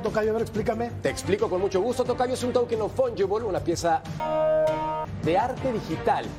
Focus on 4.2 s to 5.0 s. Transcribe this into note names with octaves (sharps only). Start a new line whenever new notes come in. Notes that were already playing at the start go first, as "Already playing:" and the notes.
Already playing: D#3 A#3 D#4
D#3 A#3 D#4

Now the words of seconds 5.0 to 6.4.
de arte digital.